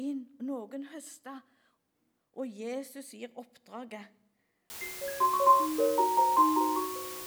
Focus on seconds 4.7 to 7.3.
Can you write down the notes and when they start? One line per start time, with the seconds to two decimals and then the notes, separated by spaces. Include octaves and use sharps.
4.81 F#4 C7
5.01 C#5
5.08 G#6
5.20 F#4 C6
5.33 C#6
5.40 C#5
5.46 C6
5.60 D#4
5.78 A#4 C#5
5.98 F#4 A#5
6.17 C5 A#5
6.37 D#4 C6
6.56 F#4 C5 A#5
6.76 F#4 C#6
6.96 C5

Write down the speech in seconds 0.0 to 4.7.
inn, noen høster, og Jesus gir oppdraget.